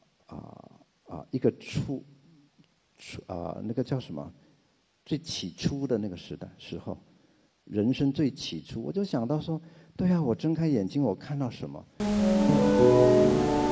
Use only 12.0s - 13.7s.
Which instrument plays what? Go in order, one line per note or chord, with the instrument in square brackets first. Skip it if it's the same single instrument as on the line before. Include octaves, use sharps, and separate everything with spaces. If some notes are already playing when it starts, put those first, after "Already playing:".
Already playing: [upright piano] G#3
[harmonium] F#3
D4
[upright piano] D3
[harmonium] B4
[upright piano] B2 [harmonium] G#3
[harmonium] D#2
D3
D4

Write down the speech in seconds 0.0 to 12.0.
啊啊一个初初啊那个叫什么最起初的那个时代时候，人生最起初，我就想到说，对啊，我睁开眼睛，我看到什么？